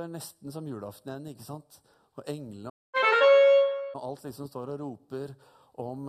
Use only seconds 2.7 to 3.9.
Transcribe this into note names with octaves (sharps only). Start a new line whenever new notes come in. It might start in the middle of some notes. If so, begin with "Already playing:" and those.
C5
A4
A#4
C#5